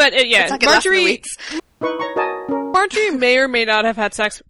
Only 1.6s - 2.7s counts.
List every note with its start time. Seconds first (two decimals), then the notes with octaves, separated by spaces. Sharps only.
1.81 D#4 E4 B4 C#6
1.99 C#5 A#5 C#6
2.16 F#4 A#4 C#5 D#5 G#5 A5
2.49 C#4 A#4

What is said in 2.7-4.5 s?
Margaery may or may not have had sex.